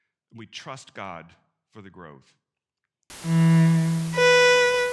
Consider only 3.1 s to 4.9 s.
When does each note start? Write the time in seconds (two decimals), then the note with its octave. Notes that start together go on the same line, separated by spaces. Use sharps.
3.24 E3
4.14 B4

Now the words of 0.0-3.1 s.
we trust God for the growth